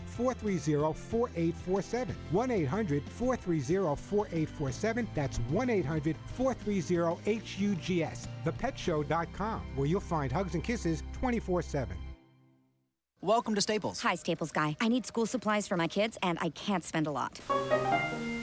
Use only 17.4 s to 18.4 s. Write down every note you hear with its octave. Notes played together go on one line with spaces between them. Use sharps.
C3 C#5
C3 D#5
G5
D#3 F5
A#3